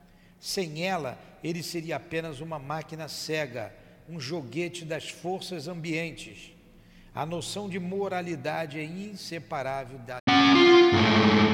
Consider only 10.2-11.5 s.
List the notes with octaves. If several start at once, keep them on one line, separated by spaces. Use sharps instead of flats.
C#4 F#5
F4
G#2 A3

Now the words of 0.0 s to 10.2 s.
Sem ela, ele seria apenas uma máquina cega, um joguete das forças ambientes. A noção de moralidade é inseparável da